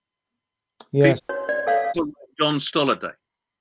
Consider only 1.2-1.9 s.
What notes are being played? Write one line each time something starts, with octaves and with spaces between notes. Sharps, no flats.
F#4 C#5
D5
A4 C#5 F5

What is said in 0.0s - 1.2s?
yes.